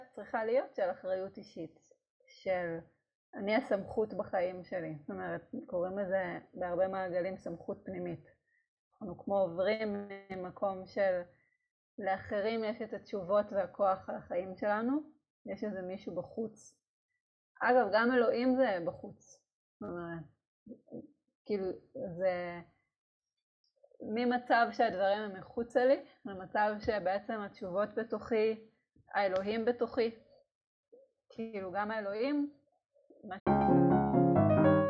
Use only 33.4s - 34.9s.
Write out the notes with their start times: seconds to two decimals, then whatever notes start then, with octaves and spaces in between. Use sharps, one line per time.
33.47 C#2 G5
33.61 G5
33.68 C#3 F3
33.76 G5
33.90 C#2 F#5
34.13 C#3 F3 F5
34.35 G#1 E5
34.50 D#5
34.57 G2 D#3
34.64 C#5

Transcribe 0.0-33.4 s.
צריכה להיות של אחריות אישית, של אני הסמכות בחיים שלי, זאת אומרת, קוראים לזה בהרבה מעגלים סמכות פנימית. אנחנו כמו עוברים ממקום של לאחרים יש את התשובות והכוח על החיים שלנו, יש איזה מישהו בחוץ. אגב, גם אלוהים זה בחוץ. זאת אומרת, כאילו, זה... ממצב שהדברים הם מחוצה לי, למצב שבעצם התשובות בתוכי, האלוהים בתוכי. כאילו גם האלוהים, מה